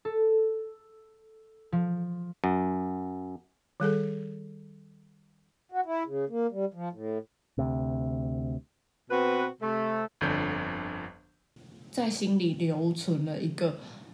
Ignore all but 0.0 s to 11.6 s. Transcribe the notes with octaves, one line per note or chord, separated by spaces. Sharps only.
A4
F3
F#2
D#3 G3 G#4 A4
F#4
E4
C#3
A#3
G3
F3
A2
D2 C3
B2 C4 F#4 B4
C3 A3
G1 F2 D3 G6